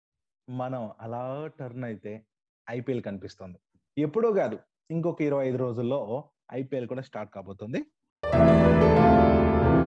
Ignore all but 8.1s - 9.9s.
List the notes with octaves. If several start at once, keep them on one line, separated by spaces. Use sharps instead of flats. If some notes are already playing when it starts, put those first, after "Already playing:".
D5
E1 D2 C3 E3 E5
D5
B4
A4
E1 D2 C3 E3 F4
C3 E3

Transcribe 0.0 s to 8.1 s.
మనం అలా టర్న్ అయితే ఐపీఎల్ కనిపిస్తుంది. ఎప్పుడో కాదు ఇంకొక ఇరవై ఐదు రోజుల్లో ఐపీఎల్ కూడా స్టార్ట్ కాబోతుంది.